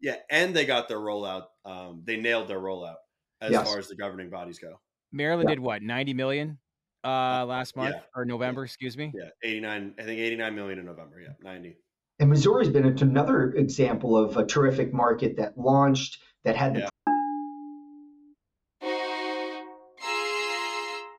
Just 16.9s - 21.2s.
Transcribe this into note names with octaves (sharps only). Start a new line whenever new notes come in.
D4
D#4 F#4 C5
F4 G#4 A#5 C6 E6 C7